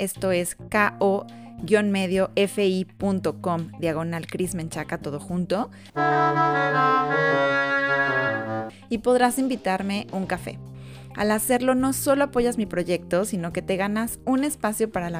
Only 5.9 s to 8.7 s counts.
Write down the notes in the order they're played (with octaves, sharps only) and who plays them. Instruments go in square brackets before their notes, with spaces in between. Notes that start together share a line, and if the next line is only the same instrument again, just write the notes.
[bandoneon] D3 [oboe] E4
[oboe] D#4
E4
[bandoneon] D3 [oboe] E4
[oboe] C#4
[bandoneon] D3 [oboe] C4
[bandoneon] D3
[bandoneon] D#3 [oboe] C#4
[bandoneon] C#3
C#3
C#3
C3
A2
A2